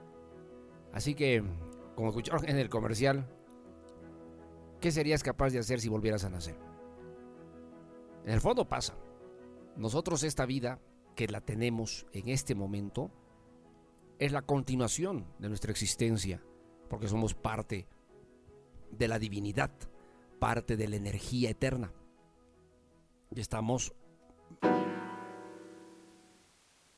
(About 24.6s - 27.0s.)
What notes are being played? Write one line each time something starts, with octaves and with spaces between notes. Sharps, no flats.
A2 D#3 F#3 G3 B3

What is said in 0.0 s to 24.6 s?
Así que, como escucharon en el comercial, ¿qué serías capaz de hacer si volvieras a nacer? En el fondo pasa. Nosotros esta vida que la tenemos en este momento es la continuación de nuestra existencia, porque somos parte de la divinidad, parte de la energía eterna. Y estamos